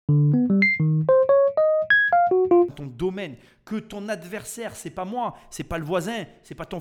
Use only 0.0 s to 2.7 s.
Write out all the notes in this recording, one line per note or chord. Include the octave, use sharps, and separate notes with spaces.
D3
B3
G3
C7
D#3
C5
C#5
D#5
G#6
F5
F#4
F4